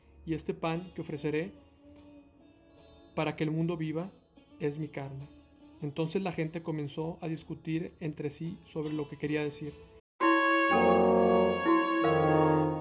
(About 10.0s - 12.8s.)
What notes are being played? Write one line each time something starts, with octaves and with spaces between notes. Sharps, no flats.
E4 F#4 C#5
F2 F#3 A#3 D4 A4
C#5
E4 F#4
F2 D#3 A#4 F5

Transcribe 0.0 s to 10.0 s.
y este pan que ofreceré para que el mundo viva es mi carne. Entonces la gente comenzó a discutir entre sí sobre lo que quería decir.